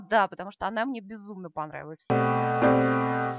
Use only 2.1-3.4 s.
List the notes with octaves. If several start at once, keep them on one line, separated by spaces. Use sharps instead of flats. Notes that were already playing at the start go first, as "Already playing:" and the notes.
Already playing: B2 A3 C4 G4 D5
B2 A3 C4 G4 D5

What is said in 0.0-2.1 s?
да, потому что она мне безумно понравилась